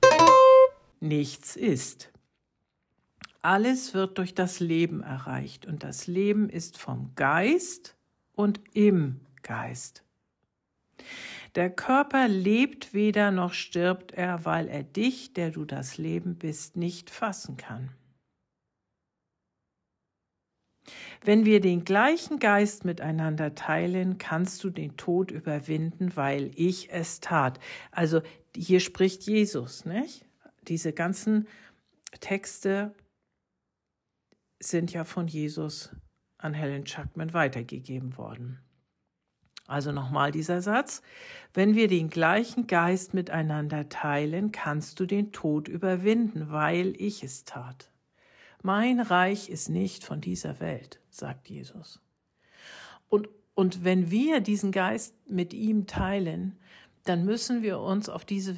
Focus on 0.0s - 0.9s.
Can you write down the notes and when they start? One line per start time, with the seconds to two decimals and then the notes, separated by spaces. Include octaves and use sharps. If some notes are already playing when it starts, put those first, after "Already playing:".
0.03 C5
0.11 D#4
0.19 E4
0.27 C5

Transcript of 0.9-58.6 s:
nichts ist. Alles wird durch das Leben erreicht und das Leben ist vom Geist und im Geist. Der Körper lebt weder noch stirbt er, weil er dich, der du das Leben bist, nicht fassen kann. Wenn wir den gleichen Geist miteinander teilen, kannst du den Tod überwinden, weil ich es tat. Also hier spricht Jesus, nicht? Diese ganzen Texte sind ja von Jesus an Helen Chuckman weitergegeben worden. Also nochmal dieser Satz. Wenn wir den gleichen Geist miteinander teilen, kannst du den Tod überwinden, weil ich es tat. Mein Reich ist nicht von dieser Welt, sagt Jesus. Und, und wenn wir diesen Geist mit ihm teilen, dann müssen wir uns auf diese